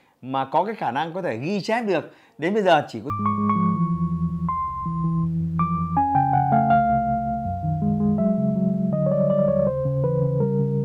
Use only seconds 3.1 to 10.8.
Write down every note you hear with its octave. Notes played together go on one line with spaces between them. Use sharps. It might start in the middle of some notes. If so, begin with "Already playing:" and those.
Already playing: G#2 D6
G#3
C#6
G#3
C#6
F3
E3
E2
E2
E2
C2 C6
C2
E3
E3
F2
F2
F3 D6
F2
C#4 G#5
C#3 G5
C#3 F#5
A3 F5
C2 F5
C2
C2
C2
F#2
D#3
G#3
G#3
F#3 E5
C#3
F#3
F#3
D3 D#5
C#5
G3 D5
G3 D5
D#2 C#5
C#3 C5
C#3
E3 B4
C#3
G3 A#4
C#3